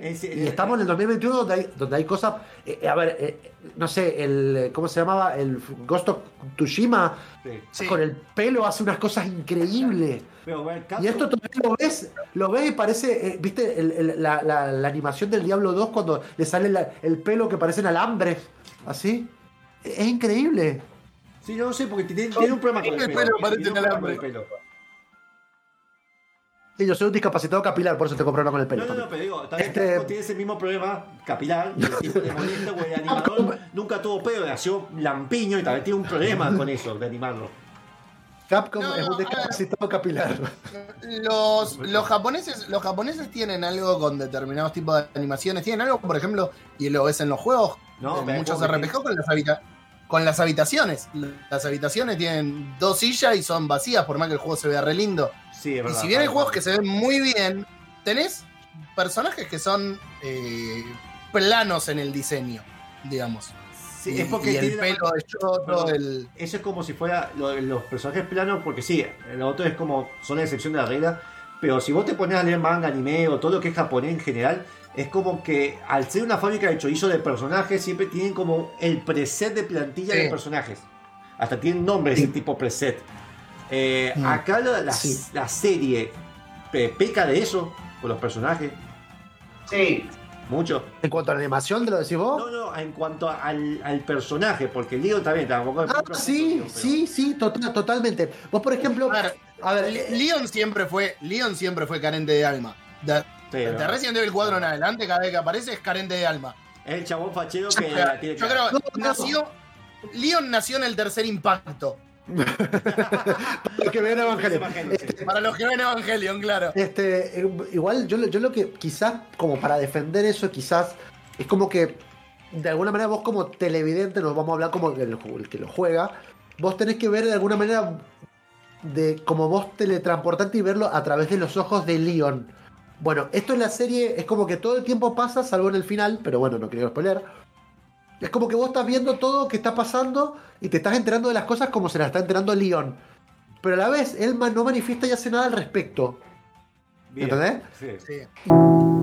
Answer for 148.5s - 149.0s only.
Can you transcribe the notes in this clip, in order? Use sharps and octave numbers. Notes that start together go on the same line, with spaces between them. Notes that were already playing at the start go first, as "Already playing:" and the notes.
Already playing: E3 C#4 F#4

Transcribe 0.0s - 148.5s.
Es- y estamos en el 2021 donde hay, donde hay cosas. eh, a ver, eh, no sé, el. ¿Cómo se llamaba? El Ghost of Tsushima. Sí. Sí. Con el pelo hace unas cosas increíbles. Pero, bueno, Y esto todavía lo ves, lo ves y parece, eh, ¿viste? El- el- la, la- la animación del Diablo 2 cuando le sale la- el pelo que parecen alambres. Así. Es increíble. Sí, yo no sé, porque tiene, tiene un problema con el El pelo. pelo Tiene pelo. Sí, yo soy un discapacitado capilar, por eso tengo problema con el pelo. No, no, no, pero digo, también Este- Capcom tiene ese mismo problema capilar, el molesta, güey, el animador nunca tuvo pelo, nació lampiño y también tiene un problema con eso, de animarlo. Capcom No, es un discapacitado capilar. Los, los japoneses, los japoneses tienen algo con determinados tipos de animaciones. Tienen algo, por ejemplo, y lo ves en los juegos, No, en muchos ¿cómo que RPG con las, habita- con las habitaciones. Las habitaciones tienen dos sillas y son vacías, por más que el juego se vea re lindo. Sí, es Y verdad. si bien hay juegos que se ven muy bien, tenés personajes que son eh, planos en el diseño, digamos. Sí, y, es porque y el pelo es choto, el. Eso es como si fuera lo de los personajes planos, porque sí, lo otro es como son la excepción de la regla. Pero si vos te pones a leer manga, anime o todo lo que es japonés en general, es como que al ser una fábrica de chorizo de personajes, siempre tienen como el preset de plantilla Sí. de personajes. Hasta tienen nombre ese tipo preset. Eh, Mm. Acá la, la- Sí. la serie pe- peca de eso, con los personajes, Sí, mucho. En cuanto a la animación, ¿te lo decís vos? No, no, en cuanto al, al personaje, porque Leo también tampoco es Ah, sí, pero- sí, sí, tota- totalmente. Vos, por ejemplo, A ver, a ver, Le- Leon siempre fue, Leon siempre fue carente de alma. De, Sí, de verdad. Resident Evil 4 en adelante, cada vez que aparece es carente de alma. Es el chabón fachero que la tiene yo creo No, no. nació. Leon nació en el tercer impacto. para que vean Evangelio. Evangelio, sí. Para los que ven Evangelion, claro. Este, eh, igual yo, lo- yo lo que quizás, como para defender eso, quizás es como que de alguna manera vos como televidente, nos vamos a hablar como el, el que lo juega, vos tenés que ver de alguna manera de como vos teletransportarte y verlo a través de los ojos de Leon. Bueno, esto en la serie es como que todo el tiempo pasa, salvo en el final, pero bueno, no quiero spoiler. Es como que vos estás viendo todo que está pasando y te estás enterando de las cosas como se las está enterando Leon. Pero a la vez, él no manifiesta y hace nada al respecto. Bien, ¿Entendés? Sí. Sí.